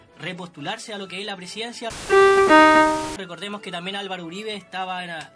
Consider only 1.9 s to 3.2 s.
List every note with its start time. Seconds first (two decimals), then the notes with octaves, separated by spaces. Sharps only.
2.10 G4
2.49 D#4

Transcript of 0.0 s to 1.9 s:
repostularse a lo que es la presidencia.